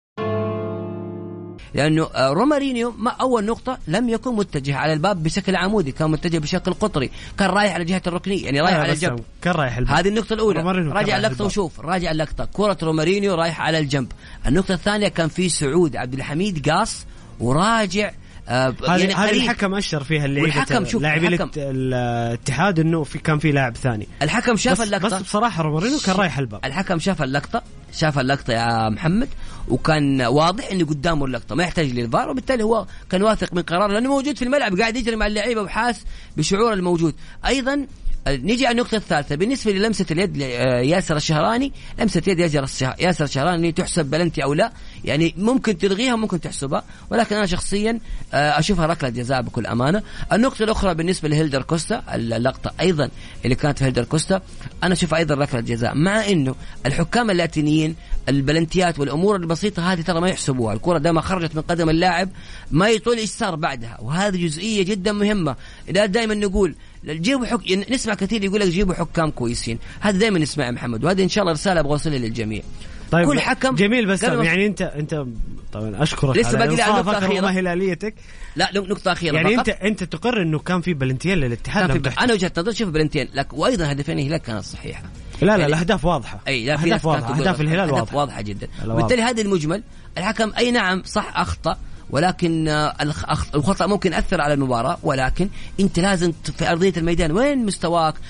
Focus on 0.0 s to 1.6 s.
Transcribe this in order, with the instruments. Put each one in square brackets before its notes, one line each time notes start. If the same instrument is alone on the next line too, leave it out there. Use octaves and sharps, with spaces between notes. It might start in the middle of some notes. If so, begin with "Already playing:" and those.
[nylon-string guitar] G#2 D3 F3 [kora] A3 F4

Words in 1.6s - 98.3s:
لأنه رومارينيو ما أول نقطة لم يكن متجه على الباب بشكل عمودي كان متجه بشكل قطري كان رايح على جهة الركنية يعني رايح على الجنب. كان رايح الباب. هذه النقطة الأولى. راجع اللقطة وشوف. راجع اللقطة. كرة رومارينيو رايح على الجنب. النقطة الثانية كان في سعود عبد الحميد قاص وراجع آه يعني هذه الحكم أشر فيها اللي الحكم شوف لاعبين الاتحاد إنه في كان في لاعب ثاني. الحكم شاف بس اللقطة. بس بصراحة رومارينو كان رايح الباب. الحكم شاف اللقطة شاف اللقطة يا محمد وكان واضح إنه قدامه اللقطة ما يحتاج للفار وبالتالي هو كان واثق من قراره لأنه موجود في الملعب قاعد يجري مع اللعيبة وحاس بشعور الموجود. أيضا نيجي على النقطة الثالثة. بالنسبة للمسة اليد لياسر الشهراني لمسة يد ياسر الشهراني تحسب بلنتي أو لا؟ يعني ممكن تلغيها ممكن تحسبها ولكن أنا شخصيا آه، أشوفها ركلة جزاء بكل أمانة. النقطة الأخرى بالنسبة لهيلدر كوستا اللقطة أيضا اللي كانت في هيلدر كوستا أنا أشوفها أيضا ركلة جزاء. مع أنه الحكام اللاتينيين البلنتيات والأمور البسيطة هذه ترى ما يحسبوها، الكرة دائما خرجت من قدم اللاعب ما يطول إيش صار بعدها، وهذه جزئية جدا مهمة، دائما نقول جيبوا حك... يعني نسمع كثير يقول لك جيبوا حكام كويسين. هذا دائما نسمع يا محمد وهذا إن شاء الله رسالة أبغى أوصلها للجميع. طيب كل حكم جميل بس يعني أنت أنت طبعا أشكرك لسه باقي لي نقطة أخيرة. هلاليتك لا نقطة أخيرة يعني. أنت أنت تقر إنه كان في بلنتيين للاتحاد أنا وجهة نظري شوف بلنتيين لك وأيضا هدفين الهلال كانت صحيحة. لا لا يعني الاهداف واضحة. أي لا في أهداف واضحة. أهداف الهلال واضحة. واضحة جدا. وبالتالي هذا المجمل الحكم أي نعم صح أخطأ ولكن الخطأ ممكن يأثر على المباراة ولكن أنت لازم في أرضية الميدان وين مستواك؟